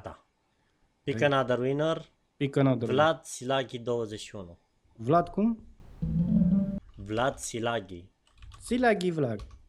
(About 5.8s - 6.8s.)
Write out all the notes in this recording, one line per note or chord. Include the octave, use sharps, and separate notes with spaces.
D2 E3
F3
D3 A3
G3
D2 G3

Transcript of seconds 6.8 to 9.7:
Vlad Silaghi. Silaghi Vlog.